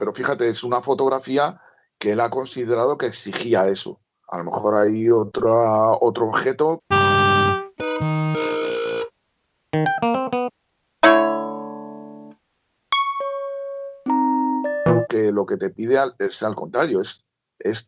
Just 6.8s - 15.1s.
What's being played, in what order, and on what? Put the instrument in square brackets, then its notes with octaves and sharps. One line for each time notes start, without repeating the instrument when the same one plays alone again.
[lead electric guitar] C#2 G2 [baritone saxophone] G4
[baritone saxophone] D#4 [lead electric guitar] B4
[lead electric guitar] D#3
A#4 C5
[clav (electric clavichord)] D#3
G5
A#3
C4
B3
[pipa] D3 A3 E4 C#5
[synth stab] C#6
[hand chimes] C#5
C4 D#4 A#5
D5 A6
[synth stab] A#2 E3 [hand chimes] D5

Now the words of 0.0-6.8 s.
pero fíjate, es una fotografía que él ha considerado que exigía eso. A lo mejor hay otro, otro objeto